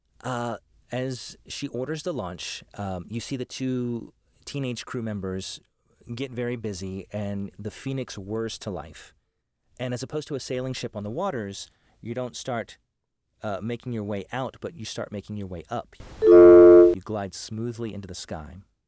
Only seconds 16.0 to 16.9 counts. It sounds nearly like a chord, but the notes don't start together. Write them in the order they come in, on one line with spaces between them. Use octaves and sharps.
A4 F4 D#5